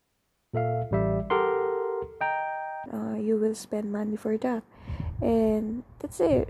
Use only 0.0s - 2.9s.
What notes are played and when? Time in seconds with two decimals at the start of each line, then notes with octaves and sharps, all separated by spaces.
0.54 A#2 A4 E5 F5
0.91 A1 G3 E5
1.30 G4 A4 A#4 F#5 C6
2.21 D#5 G5 A#5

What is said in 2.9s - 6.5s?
uh, you will spend money for that. And, that's it.